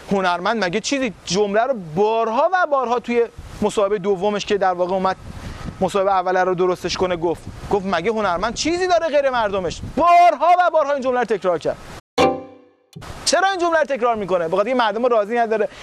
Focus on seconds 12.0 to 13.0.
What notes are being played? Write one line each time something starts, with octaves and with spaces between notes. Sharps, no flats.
B3 C4 D4 F4 G4